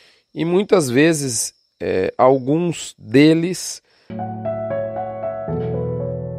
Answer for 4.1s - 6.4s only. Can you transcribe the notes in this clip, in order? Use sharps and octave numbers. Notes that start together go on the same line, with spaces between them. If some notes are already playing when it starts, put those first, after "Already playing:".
Already playing: A2 F#3
F#5
E5
C#5
F#5
E5
E2 B2 F#3 A4
B4
C#5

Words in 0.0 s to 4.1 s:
e muitas vezes é, alguns deles